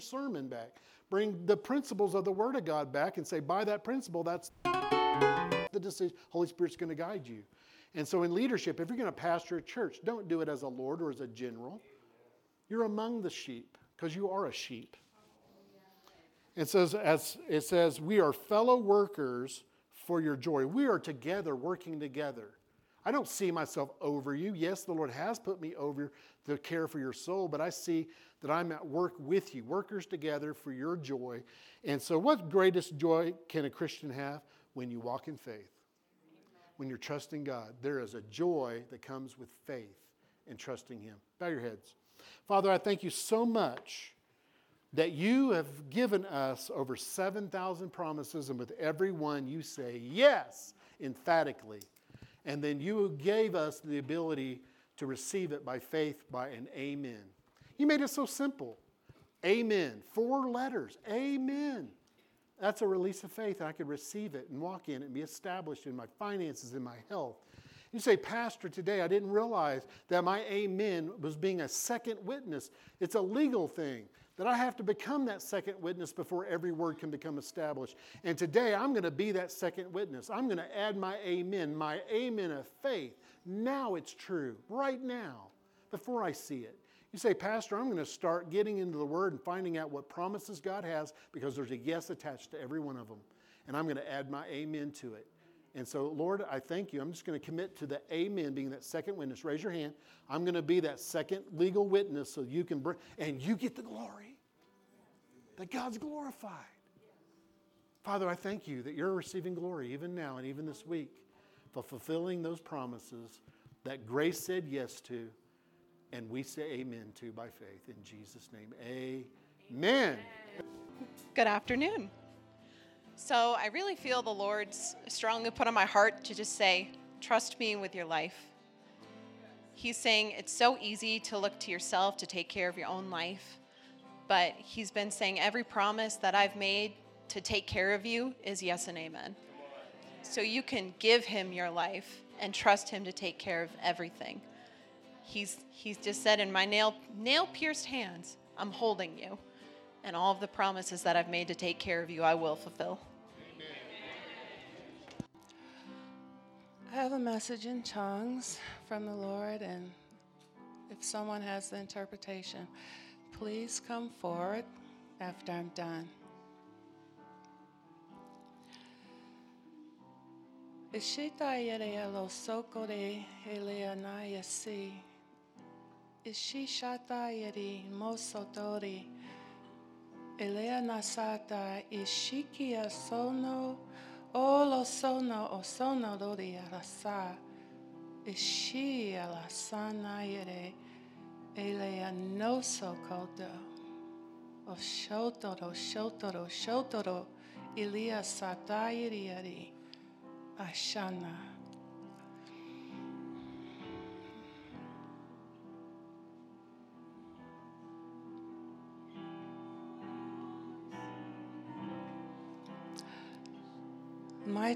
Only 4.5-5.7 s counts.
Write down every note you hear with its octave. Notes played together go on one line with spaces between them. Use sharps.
F4
F#4
G#4
D4 F#4 A4
C#3
G#4 B4
F3
B4 D5